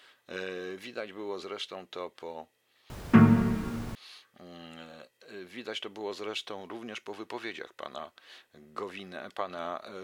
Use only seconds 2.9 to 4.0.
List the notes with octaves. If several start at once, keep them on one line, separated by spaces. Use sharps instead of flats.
A2 D#3 F#3 A3 A#3